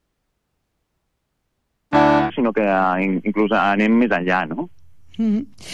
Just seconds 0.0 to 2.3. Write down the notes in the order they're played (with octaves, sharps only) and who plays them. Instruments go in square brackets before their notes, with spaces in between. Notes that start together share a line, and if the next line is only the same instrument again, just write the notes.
[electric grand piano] D2 E4 F#5 [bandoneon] D4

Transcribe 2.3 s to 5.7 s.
sinó que eh, in- inclús anem més enllà, no? Mm -hmm.